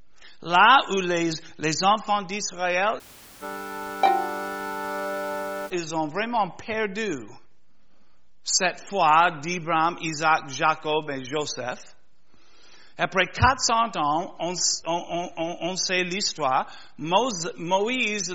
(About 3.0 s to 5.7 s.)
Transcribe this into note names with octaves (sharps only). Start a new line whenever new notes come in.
G3 D4 A4
F4 F#4 G5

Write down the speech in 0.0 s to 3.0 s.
là où les, enfants d'Israël,